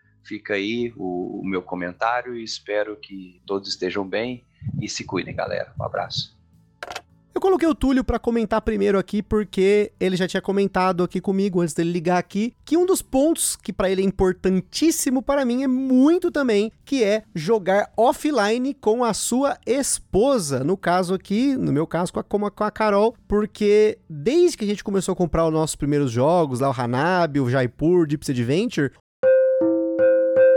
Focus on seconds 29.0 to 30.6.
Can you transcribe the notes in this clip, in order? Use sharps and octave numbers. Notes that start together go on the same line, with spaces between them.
C5
E4
C5
C5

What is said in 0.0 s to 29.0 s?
Fica aí o, o meu comentário e espero que todos estejam bem e se cuidem, galera. Um abraço. Coloquei o Túlio para comentar primeiro aqui porque ele já tinha comentado aqui comigo antes dele ligar aqui que um dos pontos que para ele é importantíssimo para mim é muito também que é jogar offline com a sua esposa. No caso aqui, no meu caso com a, com a Carol, porque desde que a gente começou a comprar os nossos primeiros jogos, lá o Hanabi, o Jaipur, Deep Adventure,